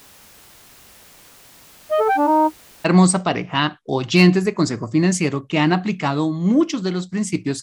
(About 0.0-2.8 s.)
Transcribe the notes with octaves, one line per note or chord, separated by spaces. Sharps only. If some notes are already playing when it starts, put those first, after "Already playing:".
D#5
A4
G5
D4
D#4